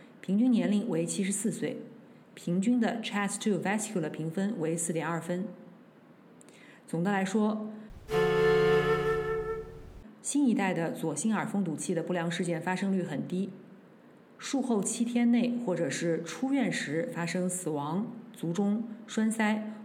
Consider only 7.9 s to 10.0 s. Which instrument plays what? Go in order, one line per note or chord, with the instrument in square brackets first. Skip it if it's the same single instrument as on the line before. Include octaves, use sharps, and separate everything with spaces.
[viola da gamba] D3 F3 F#4 [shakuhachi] A4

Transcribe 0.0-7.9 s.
平均年龄为七十四岁，平均的 Chest2 Vascular 评分为四点二分。总的来说，